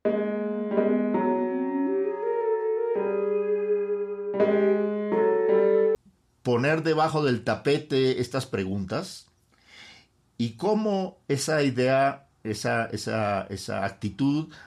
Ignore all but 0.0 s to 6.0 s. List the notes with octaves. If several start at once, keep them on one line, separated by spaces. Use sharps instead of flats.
G#3 A#3
G3
G#3 B3
F#3
C4
C#4
G4
G#4
A#4
A4
A4
A#4
G3 G#4
G3
G#3 G4
F#3 A4
G3